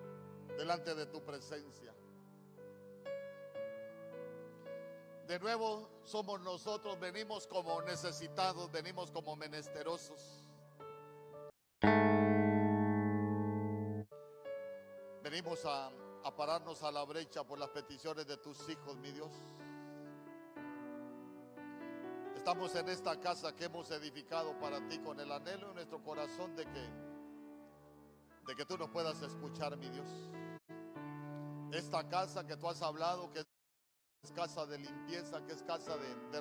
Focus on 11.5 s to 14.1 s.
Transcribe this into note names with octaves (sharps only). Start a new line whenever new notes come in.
G#2 A3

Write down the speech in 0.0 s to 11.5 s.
delante de tu presencia. De nuevo somos nosotros, venimos como necesitados, venimos como menesterosos.